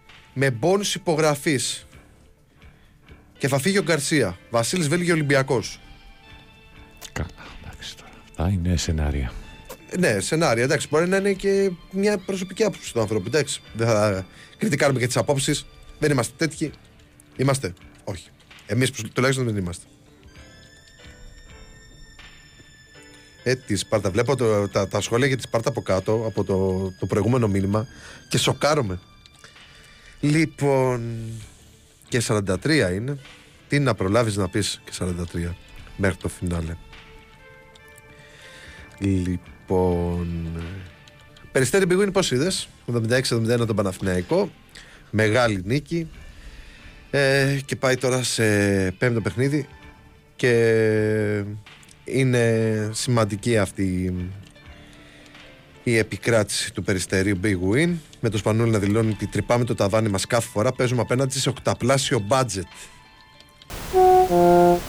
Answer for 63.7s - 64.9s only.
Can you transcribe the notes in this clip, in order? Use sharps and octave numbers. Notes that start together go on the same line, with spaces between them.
F#4
F3